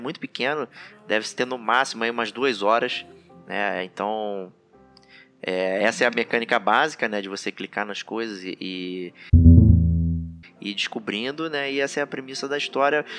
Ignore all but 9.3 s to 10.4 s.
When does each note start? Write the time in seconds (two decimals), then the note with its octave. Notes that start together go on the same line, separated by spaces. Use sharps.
9.33 E2
9.45 E2
9.57 A2
9.69 E2